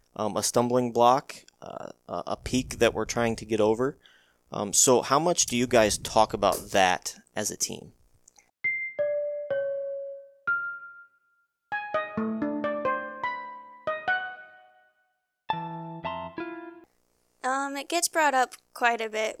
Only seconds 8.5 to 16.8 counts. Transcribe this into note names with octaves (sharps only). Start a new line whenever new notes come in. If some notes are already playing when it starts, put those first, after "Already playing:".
C7
D5
C#5
F6
G#5
D#5
A3
D4
D5
C5
B5
D#5
F#5
E3 A5
F2 E5 A5 A#5 C6
E4 F4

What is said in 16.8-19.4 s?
Um, it gets brought up quite a bit.